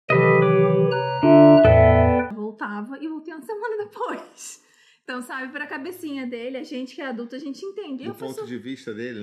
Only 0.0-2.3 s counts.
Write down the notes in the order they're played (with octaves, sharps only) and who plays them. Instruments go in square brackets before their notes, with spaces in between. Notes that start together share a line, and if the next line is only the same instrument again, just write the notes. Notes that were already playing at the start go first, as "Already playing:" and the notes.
[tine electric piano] C3 [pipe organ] D#3 E3 F#3 [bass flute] G4 [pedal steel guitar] A4 B4 D#5
[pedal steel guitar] B4 C#5 D6
[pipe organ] A#5 F#6
[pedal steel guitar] D3 [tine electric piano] D4 F4 [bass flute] E5
[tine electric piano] E2 A2 [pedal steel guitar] B3 A4 [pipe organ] B4 D5 G5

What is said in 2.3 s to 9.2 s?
voltava e voltei uma semana depois. Então, sabe, pra cabecinha dele, a gente que é adulto, a gente entende. Do ponto so- de vista dele,